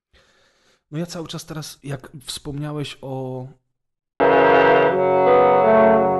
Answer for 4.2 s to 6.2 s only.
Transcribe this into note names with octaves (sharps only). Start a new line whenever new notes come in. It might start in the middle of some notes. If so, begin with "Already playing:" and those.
Already playing: F#2 C#3 E3
F#2 C#3 F#3
B3
A3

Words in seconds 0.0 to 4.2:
No ja cały czas teraz, jak wspomniałeś o